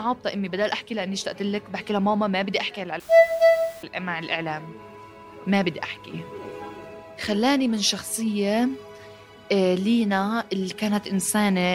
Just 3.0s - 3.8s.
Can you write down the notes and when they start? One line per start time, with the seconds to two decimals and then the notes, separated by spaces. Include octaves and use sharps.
3.09 E5
3.39 E5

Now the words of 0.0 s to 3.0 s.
عابطة امي بدل أحكي لها اني اشتقت لك بحكي لها ماما ما بدي أحكي